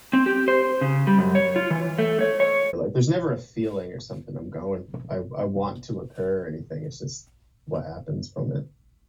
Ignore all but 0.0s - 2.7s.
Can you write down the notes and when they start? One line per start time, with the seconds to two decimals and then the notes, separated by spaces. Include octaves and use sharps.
0.13 C4
0.26 G4
0.48 C5
0.81 C#3
1.07 G3
1.18 F#2
1.35 C#5
1.56 F4
1.71 E3
1.98 A3
2.21 C#5
2.40 C#5